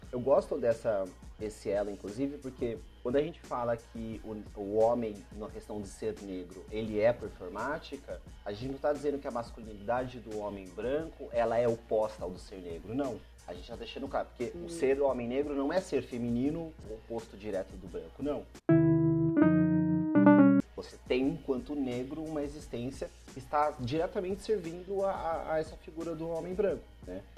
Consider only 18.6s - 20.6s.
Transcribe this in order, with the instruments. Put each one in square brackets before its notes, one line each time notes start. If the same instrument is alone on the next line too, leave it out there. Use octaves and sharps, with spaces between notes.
[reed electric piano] E2 C3 D#3 E4
D4
F#2 D3 F3 D#4
B2 G3 D4
D4
C#4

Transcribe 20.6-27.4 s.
Você tem, enquanto negro, uma existência que está diretamente servindo a, a, a essa figura do homem branco, né?